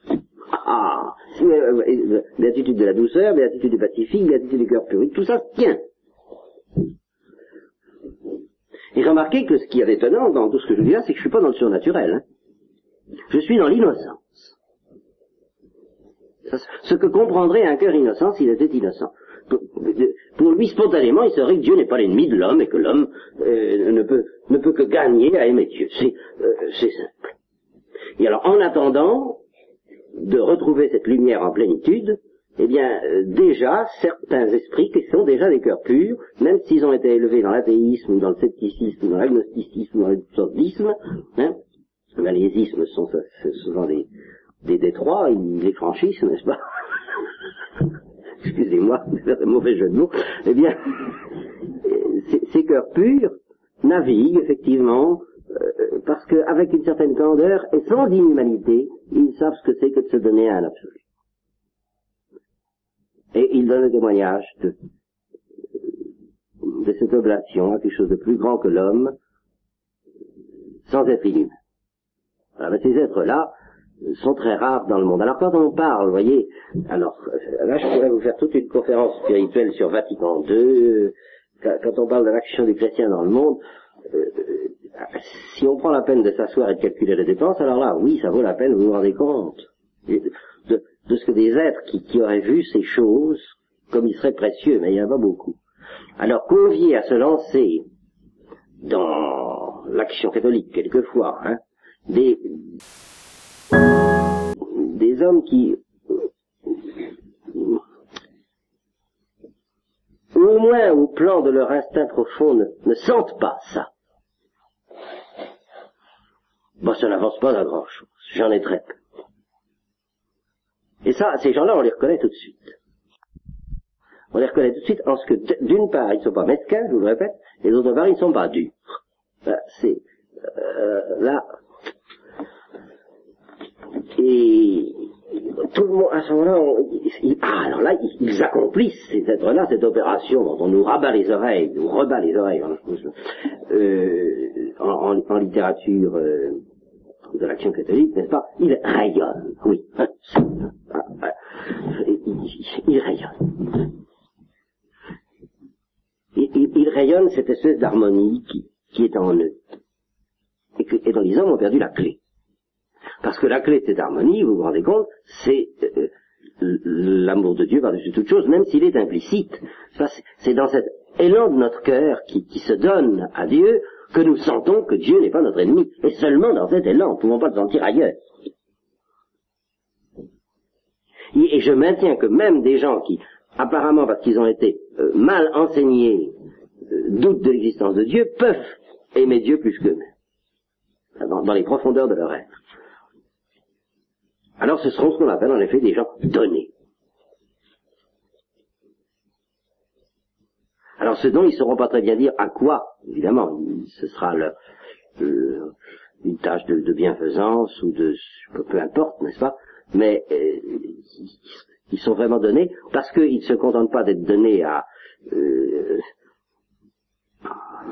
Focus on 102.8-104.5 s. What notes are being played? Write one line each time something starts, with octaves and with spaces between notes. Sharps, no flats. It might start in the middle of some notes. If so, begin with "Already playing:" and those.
E2 F#3 G#4 G#6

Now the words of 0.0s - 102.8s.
Ah, euh, euh, béatitude de la douceur, béatitude du pacifique, béatitude du cœur pur, tout ça tient. Et remarquez que ce qui est étonnant dans tout ce que je dis là, c'est que je ne suis pas dans le surnaturel. Hein. Je suis dans l'innocence. Ce que comprendrait un cœur innocent s'il était innocent. Pour lui, spontanément, il serait que Dieu n'est pas l'ennemi de l'homme et que l'homme euh, ne, peut, que gagner à aimer Dieu. C'est euh, simple. Et alors, en attendant de retrouver cette lumière en plénitude, eh bien, euh, déjà, certains esprits qui sont déjà des cœurs purs, même s'ils ont été élevés dans l'athéisme, dans le scepticisme, dans l'agnosticisme, dans le hein, les ismes sont souvent des, des détroits, ils les franchissent, n'est-ce pas Excusez-moi, c'est un mauvais jeu de mots. Eh bien, ces cœurs purs naviguent effectivement euh, parce qu'avec une certaine candeur et sans inhumanité, ils savent ce que c'est que de se donner à un absolu. Et ils donnent le témoignage de, de cette oblation à quelque chose de plus grand que l'homme, sans être inhumain. Alors, ces êtres-là sont très rares dans le monde. Alors quand on parle, vous voyez, alors là je pourrais vous faire toute une conférence spirituelle sur Vatican II, quand on parle de l'action des chrétiens dans le monde, euh, si on prend la peine de s'asseoir et de calculer les dépenses, alors là, oui, ça vaut la peine, vous vous rendez compte de, ce que des êtres qui, qui, auraient vu ces choses, comme ils seraient précieux, mais il n'y en a pas beaucoup. Alors conviés à se lancer dans l'action catholique, quelquefois, hein, des,